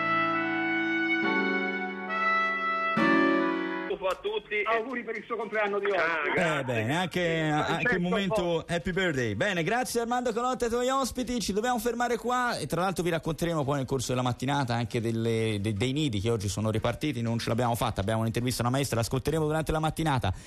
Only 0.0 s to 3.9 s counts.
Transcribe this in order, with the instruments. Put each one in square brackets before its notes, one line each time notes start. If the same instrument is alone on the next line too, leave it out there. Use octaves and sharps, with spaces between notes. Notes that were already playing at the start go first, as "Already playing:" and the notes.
Already playing: [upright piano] A2 E3 D4 [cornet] E5
[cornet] F#5
[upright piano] G3 C#4 F#4 A4
[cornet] E5
E5
[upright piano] F#3 C#4 E4 [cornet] D5
[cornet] B4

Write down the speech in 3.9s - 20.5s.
lupo a tutti. Auguri per il suo compleanno di oggi. Eh bene, anche, anche il momento happy birthday. Bene, grazie Armando Colotta e ai tuoi ospiti. Ci dobbiamo fermare qua e tra l'altro vi racconteremo poi nel corso della mattinata anche delle- de- dei nidi che oggi sono ripartiti. Non ce l'abbiamo fatta, abbiamo un'intervista a una maestra, l'ascolteremo durante la mattinata.